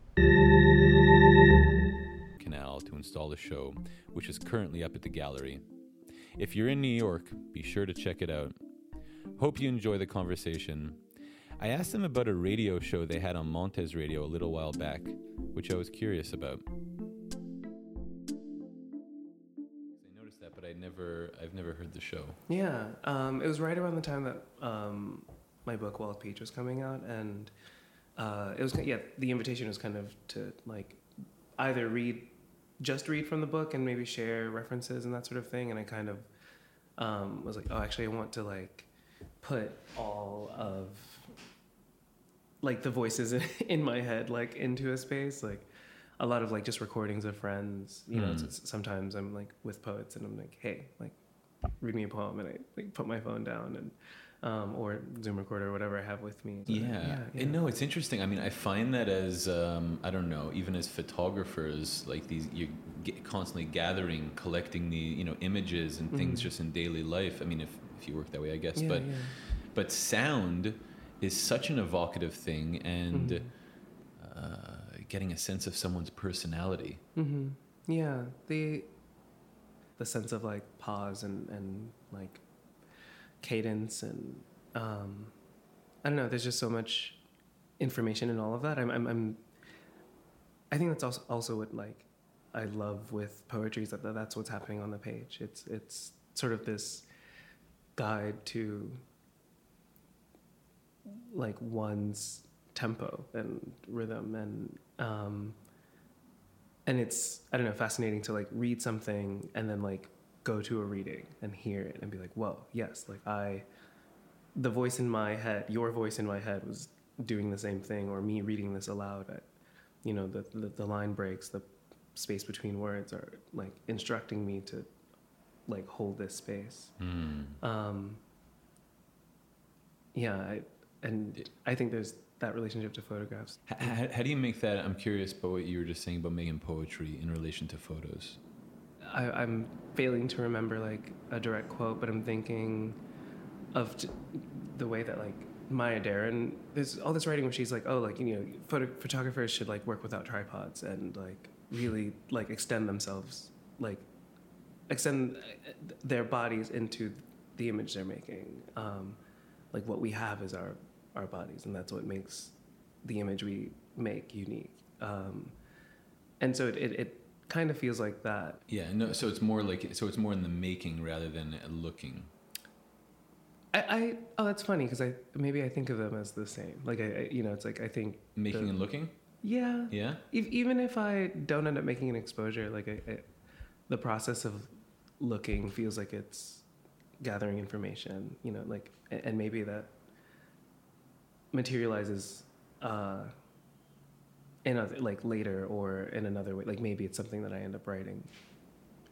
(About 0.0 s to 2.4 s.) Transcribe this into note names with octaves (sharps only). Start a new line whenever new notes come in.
D2 F3 G3 A5 A#6